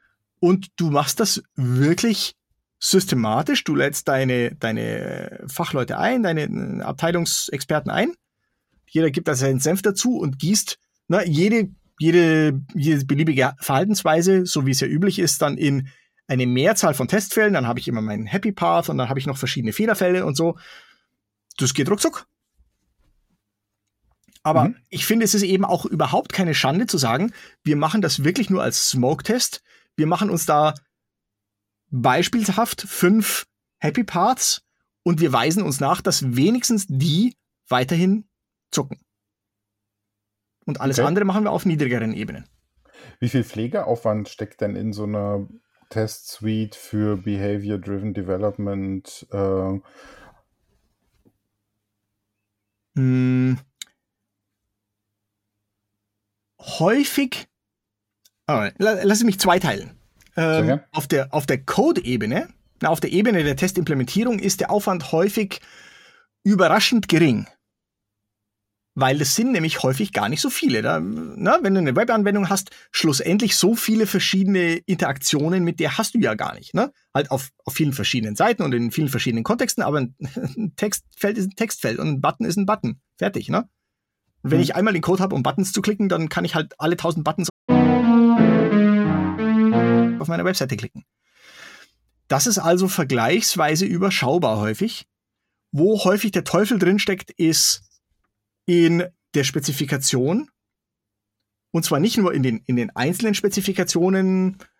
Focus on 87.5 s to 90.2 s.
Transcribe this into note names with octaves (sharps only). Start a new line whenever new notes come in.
F#2 D#3 B3
A#3
F2 C#3 E3 A3
G#3
F#2 D#3
A3
A#2 F3 A#3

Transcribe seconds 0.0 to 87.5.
und du machst das wirklich systematisch, du lädst deine, deine Fachleute ein, deine Abteilungsexperten ein, jeder gibt da seinen Senf dazu und gießt na, jede, jede, jede beliebige Verhaltensweise, so wie es ja üblich ist, dann in eine Mehrzahl von Testfällen, dann habe ich immer meinen Happy Path und dann habe ich noch verschiedene Fehlerfälle und so. Das geht ruckzuck. Aber mhm. ich finde, es ist eben auch überhaupt keine Schande zu sagen, wir machen das wirklich nur als Smoke-Test. Wir machen uns da beispielhaft fünf Happy Paths und wir weisen uns nach, dass wenigstens die weiterhin zucken. Und alles okay. andere machen wir auf niedrigeren Ebenen. Wie viel Pflegeaufwand steckt denn in so einer Test-Suite für Behavior-Driven Development? Äh, hm. Häufig, lass mich zweiteilen. Ähm, auf der, auf der Code-Ebene, auf der Ebene der Testimplementierung ist der Aufwand häufig überraschend gering. Weil das sind nämlich häufig gar nicht so viele. Da, na, wenn du eine Webanwendung hast, schlussendlich so viele verschiedene Interaktionen mit der hast du ja gar nicht. Ne? Halt auf, auf vielen verschiedenen Seiten und in vielen verschiedenen Kontexten, aber ein Textfeld ist ein Textfeld und ein Button ist ein Button. Fertig, ne? Und wenn hm. ich einmal den Code habe, um Buttons zu klicken, dann kann ich halt alle tausend Buttons